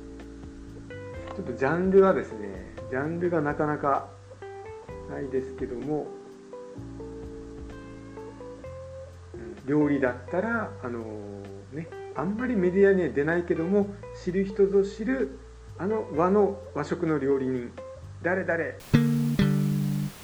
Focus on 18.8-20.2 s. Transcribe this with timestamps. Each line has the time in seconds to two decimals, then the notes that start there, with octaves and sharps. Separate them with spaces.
18.94 D3 A#3
19.39 D3 G3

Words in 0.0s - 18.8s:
ちょっとジャンルはですねジャンルがなかなかないですけども、うん、料理だったらあのねあんまりメディアには出ないけども知る人ぞ知るあの和の和食の料理人誰々